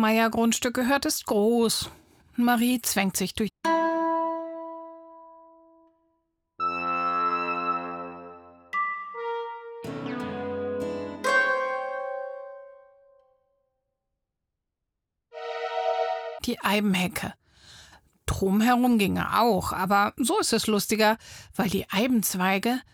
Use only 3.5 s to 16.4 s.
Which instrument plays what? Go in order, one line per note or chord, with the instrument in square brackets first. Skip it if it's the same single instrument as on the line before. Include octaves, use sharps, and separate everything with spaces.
[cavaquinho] E4 B5
[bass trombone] F2 [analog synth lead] E6
[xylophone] D6 B6
[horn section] A#4
[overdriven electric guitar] B2 D#3 [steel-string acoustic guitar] A3 C#4
[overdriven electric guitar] C#2 [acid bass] B3
[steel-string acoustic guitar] F#2 [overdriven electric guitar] G#3
[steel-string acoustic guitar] D4 E4
[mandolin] C5 C#5 G5
[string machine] A#4 D#5 E5 F#5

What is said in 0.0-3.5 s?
Meier-Grundstück gehört, ist groß. Marie zwängt sich durch